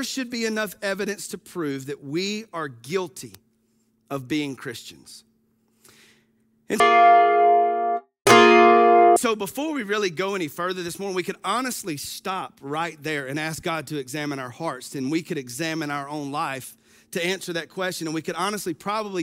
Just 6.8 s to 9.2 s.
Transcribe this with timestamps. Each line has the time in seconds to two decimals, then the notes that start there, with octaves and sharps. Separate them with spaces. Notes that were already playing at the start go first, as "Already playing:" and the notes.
Already playing: A#3 F4 G#4
8.27 A#3 F4 G#4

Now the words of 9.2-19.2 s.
so, before we really go any further this morning, we could honestly stop right there and ask God to examine our hearts, and we could examine our own life to answer that question. And we could honestly probably